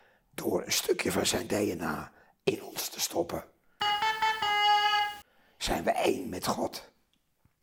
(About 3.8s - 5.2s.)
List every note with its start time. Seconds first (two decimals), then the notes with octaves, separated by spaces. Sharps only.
3.82 G#4
4.02 A4
4.22 A4
4.42 G#4